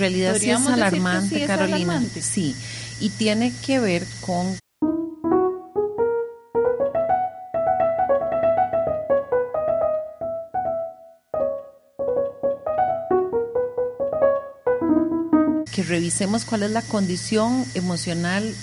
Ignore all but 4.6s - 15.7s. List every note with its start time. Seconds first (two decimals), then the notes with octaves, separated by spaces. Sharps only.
4.82 D#4
4.87 E4
5.24 E4
5.31 F#4
5.76 G#4
5.98 A#4
6.55 A#4
6.65 B4
6.80 C#5
6.95 E5
7.09 F#5
7.54 E5
7.67 F#5
7.80 E5
7.98 F#5
8.09 C#5
8.21 E5
8.32 E5
8.43 E5
8.57 F#5
8.73 E5
8.87 D#5
9.10 C#5
9.32 B4
9.54 D#5
9.68 E5
9.81 D#5
10.21 E5
10.54 F#5
10.65 E5
11.34 D#5
11.40 C#5
11.99 C#5
12.08 B4
12.16 C#5
12.43 C#5
12.66 D#5
12.78 F#5
12.88 E5
13.11 F#4
13.33 A#4
13.55 B4
13.78 B4
14.00 C#5
14.13 D#5
14.22 C#5
14.67 B4
14.81 E4
14.89 D#4
14.96 E4
15.11 E4
15.33 D#4
15.47 D#4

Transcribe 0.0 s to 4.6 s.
realidad sí es alarmante, Carolina. Sí, y tiene que ver con